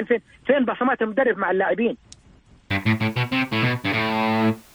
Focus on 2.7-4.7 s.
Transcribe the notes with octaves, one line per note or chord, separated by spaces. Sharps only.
G2
A2
A2
B2
C3
A2
B2
G2
A2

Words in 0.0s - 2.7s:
فين فين بصمات المدرب مع اللاعبين؟